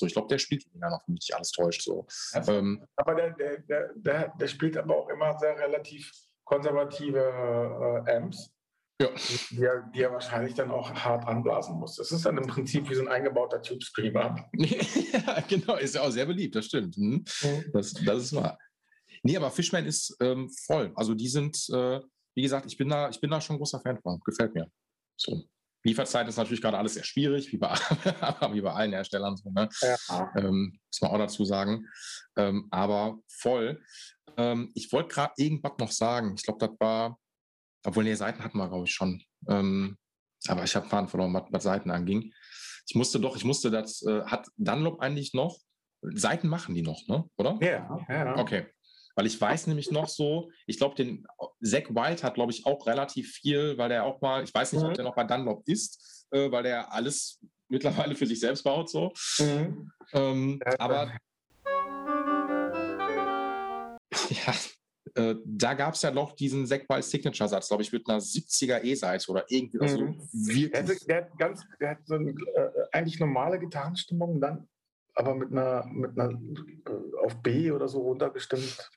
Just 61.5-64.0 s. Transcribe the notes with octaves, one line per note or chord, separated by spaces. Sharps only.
G3 C#5
C#4 C#5
C#4 D4
G3 D4
F3 D4
G2
E4
G2
G4
C#4 A4
G4
A#3 G4
A#3
A#3